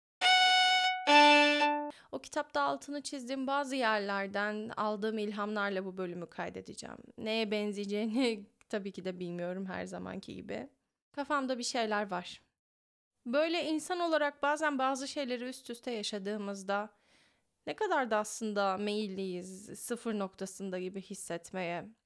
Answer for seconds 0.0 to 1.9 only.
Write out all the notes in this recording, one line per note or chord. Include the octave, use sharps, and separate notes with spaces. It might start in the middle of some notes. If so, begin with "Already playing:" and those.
F#5
D4 A5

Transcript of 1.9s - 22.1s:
o kitapta altını çizdiğim bazı yerlerden aldığım ilhamlarla bu bölümü kaydedeceğim. Neye benzeyeceğini tabii ki de bilmiyorum her zamanki gibi. Kafamda bir şeyler var. Böyle insan olarak bazen bazı şeyleri üst üste yaşadığımızda ne kadar da aslında meyilliyiz sıfır noktasında gibi hissetmeye.